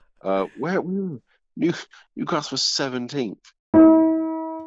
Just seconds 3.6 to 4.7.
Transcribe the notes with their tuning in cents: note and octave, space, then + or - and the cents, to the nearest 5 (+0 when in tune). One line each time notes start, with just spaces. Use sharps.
E4 -45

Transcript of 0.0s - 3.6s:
Uh, where, where New, Newcastle was seventeenth.